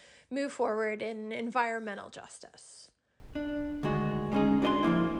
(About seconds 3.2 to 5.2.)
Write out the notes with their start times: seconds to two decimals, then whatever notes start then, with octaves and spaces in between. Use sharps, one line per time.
3.35 D4
3.83 D2 D#3 G#3 F#4
4.32 G3 G#3 B3 C#4 D#4 G#4
4.62 D4 F#4 A#4 D#5 G#5 C6
4.83 F3 G#3 A#3 E4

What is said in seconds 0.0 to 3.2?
move forward in environmental justice?